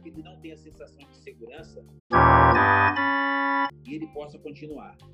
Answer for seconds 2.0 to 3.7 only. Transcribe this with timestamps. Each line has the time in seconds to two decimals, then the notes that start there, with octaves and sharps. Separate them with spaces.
2.13 D#2 A#2 E3 C#4 G4 G#6
2.55 G2 B3 G4 D#5 G#5 A6
2.96 C#4 B5 A6